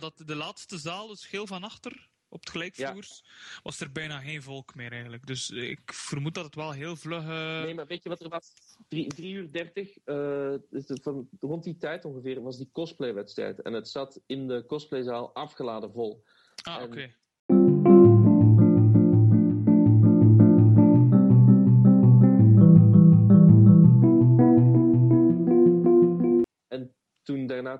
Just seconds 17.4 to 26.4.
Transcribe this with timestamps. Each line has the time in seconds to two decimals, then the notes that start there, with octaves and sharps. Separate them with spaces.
17.50 G3 C4 F4
17.67 D3
17.86 G3 C4 F4
18.04 A2
18.22 F3 A3 D4
18.40 A2
18.59 F3 A3 D4
18.76 A2
18.94 F3 A3 D4
19.13 A2
19.31 F3 A3 D4
19.49 A2
19.67 F3 A3 D4
19.85 A2
20.03 F3 A3 D4
20.22 A2
20.39 F3 A3 D4
20.58 A2
20.76 F3 A3 D4
20.94 B2
21.12 G3 C4
21.31 B2
21.48 G3 C4
21.67 B2
21.85 G3 C4
22.03 B2
22.21 G3 C4
22.39 A2
22.57 E3 G3
22.75 A2
22.93 E3 G3
23.12 A2
23.30 E3 G3
23.48 A2
23.66 E3 G3
23.84 B2
24.02 B3 E4
24.20 B2
24.39 B3 E4
24.57 B2
24.75 B3 E4
24.94 B2
25.11 B3 E4
25.30 F3
25.47 B3 F4
25.66 F3
25.84 B3 F4
26.02 F3
26.20 B3 F4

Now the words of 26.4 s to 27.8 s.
En toen daarna,